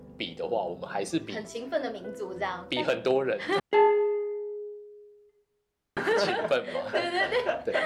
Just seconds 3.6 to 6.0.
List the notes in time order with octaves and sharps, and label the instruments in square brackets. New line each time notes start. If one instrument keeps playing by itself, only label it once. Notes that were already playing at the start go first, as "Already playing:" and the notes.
[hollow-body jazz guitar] G#4 A5